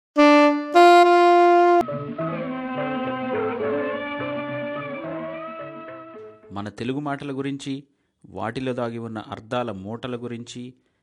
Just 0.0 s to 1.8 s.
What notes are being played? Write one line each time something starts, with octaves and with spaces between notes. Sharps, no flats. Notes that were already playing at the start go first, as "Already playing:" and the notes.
D4
F4
F4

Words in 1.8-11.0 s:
మన తెలుగు మాటల గురించి వాటిలో దాగి ఉన్న అర్థాల మూటల గురించి